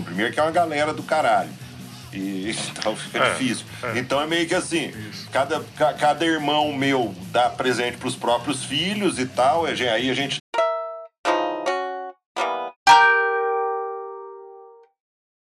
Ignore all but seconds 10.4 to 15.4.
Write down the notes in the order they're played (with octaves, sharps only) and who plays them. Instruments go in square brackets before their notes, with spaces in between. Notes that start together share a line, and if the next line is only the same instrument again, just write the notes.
[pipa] A#4 E5
C#3 E3 F3 D#4
C#4 F#4
E3 G3 A#3 B3
[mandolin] G4 A#4 G6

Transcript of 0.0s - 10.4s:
Primeiro que é uma galera do caralho. E então fica É, difícil. é. Então é meio que assim, Isso. cada, ca- cada irmão meu dá presente pros próprios filhos e tal, aí a gente